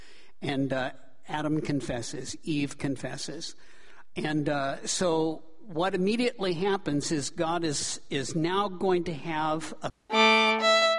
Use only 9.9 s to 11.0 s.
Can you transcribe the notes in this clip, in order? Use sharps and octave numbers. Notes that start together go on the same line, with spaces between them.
A3 D6
E5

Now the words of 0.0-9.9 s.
And uh, Adam confesses, Eve confesses. And uh, so what immediately happens is God is, is now going to have a